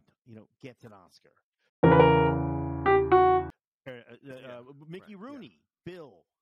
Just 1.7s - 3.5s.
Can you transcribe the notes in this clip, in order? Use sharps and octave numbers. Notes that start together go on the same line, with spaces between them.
E2 C#3 E3 A#4
B4
A#4
G4
F#4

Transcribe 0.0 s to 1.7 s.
you know, gets an Oscar.